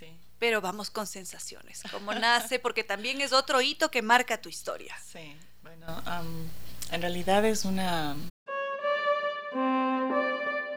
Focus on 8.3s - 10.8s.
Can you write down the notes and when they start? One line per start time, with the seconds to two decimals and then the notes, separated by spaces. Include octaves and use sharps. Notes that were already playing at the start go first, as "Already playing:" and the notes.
8.48 C#5
8.82 D5
9.54 C4
10.13 D5